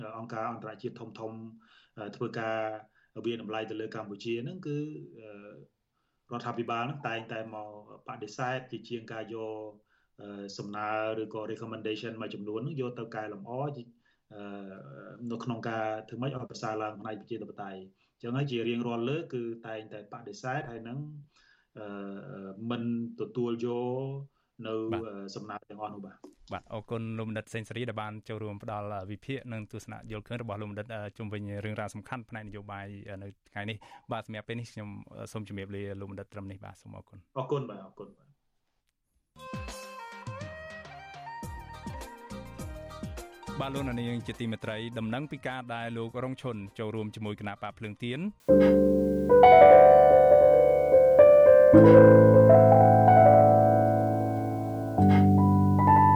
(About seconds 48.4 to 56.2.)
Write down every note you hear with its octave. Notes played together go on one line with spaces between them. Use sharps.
D2 D3 G3 C5
B4
F#5
E5
D5
C5
C5
D5
C5
B4
C5
D5
C5
A1 A2 E3 A3 C5
B4
C5
C5
E5
F#5
G5
F#5
F#5
E5
D5
E5
G1 G2 D3 G3 F#5
B5
B5
A5
B5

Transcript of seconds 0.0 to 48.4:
អង្គការអន្តរជាតិធំធំធ្វើការវាតម្លៃទៅលើកម្ពុជាហ្នឹងគឺរដ្ឋាភិបាលហ្នឹងតែងតែមកបដិសេធជាជាងការយកសំណើ ឬក៏ recommendation មួយចំនួនហ្នឹងយកទៅកែលម្អ នៅក្នុងការធ្វើម៉េចឲ្យប្រសើរឡើងផ្នែកប្រជាធិបតេយ្យអញ្ចឹងហើយជារៀងរាល់លើកគឺតែងតែបដិសេធហើយនឹងមិនទទួលយកនៅសំណើទាំងអស់នោះបាទបាទអរគុណលោកបណ្ឌិតសេងសេរីដែលបានចូលរួមផ្ដល់វិភាគនិងទស្សនៈយល់ឃើញរបស់លោកបណ្ឌិតជុំវិញរឿងរ៉ាវសំខាន់ផ្នែកនយោបាយនៅថ្ងៃនេះបាទសម្រាប់ពេលនេះខ្ញុំសូមជម្រាបលាលោកបណ្ឌិតត្រឹមនេះបាទសូមអរគុណអរគុណបាទអរគុណបាទបាទលោកនាងជាទីមេត្រីដំណឹងពីការដែលលោករងឈុនចូលរួមជាមួយគណៈបកភ្លើងទៀន